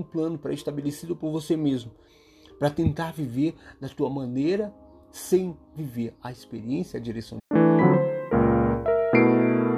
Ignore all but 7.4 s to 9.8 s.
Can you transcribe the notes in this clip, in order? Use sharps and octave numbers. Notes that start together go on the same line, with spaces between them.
E3 A3 D4
D3 F3 F#3 C4 B5 B6
C5
C#2 A#2 A#4
A#4 E5
B2 A3 E4 A#4 C7 D7